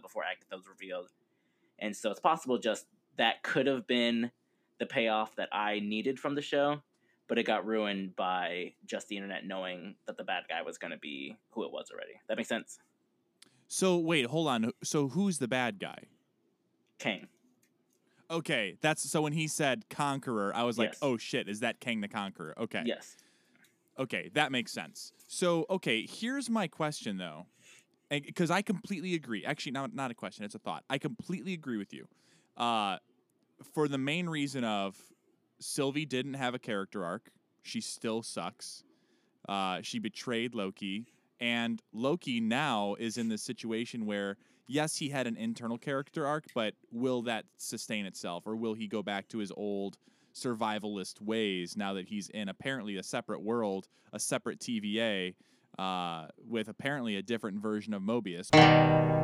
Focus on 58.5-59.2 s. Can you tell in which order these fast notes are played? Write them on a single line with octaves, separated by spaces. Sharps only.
D#3 B2 G3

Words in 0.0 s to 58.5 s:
before Agatha was revealed. And so it's possible just that could have been the payoff that I needed from the show, but it got ruined by just the internet knowing that the bad guy was going to be who it was already. That makes sense? So wait, hold on. So who's the bad guy? Kang. Okay, that's so when he said conqueror, I was like, Yes. oh shit, is that Kang the Conqueror? Okay. Yes. Okay, that makes sense. So, okay, here's my question though. Because I completely agree. Actually, not not a question, it's a thought. I completely agree with you. Uh, for the main reason of Sylvie didn't have a character arc. She still sucks. Uh, she betrayed Loki. And Loki now is in this situation where, yes, he had an internal character arc, but will that sustain itself? Or will he go back to his old survivalist ways now that he's in apparently a separate world, a separate TVA, uh, with apparently a different version of Mobius?